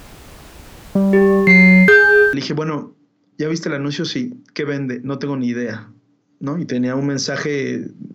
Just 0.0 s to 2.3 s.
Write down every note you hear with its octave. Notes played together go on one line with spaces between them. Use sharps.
G3
G4
F#3 C7
G#4 G6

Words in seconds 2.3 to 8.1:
Le dije, bueno, ¿ya viste el anuncio? Sí, ¿qué vende? No tengo ni idea. ¿No? Y tenía un mensaje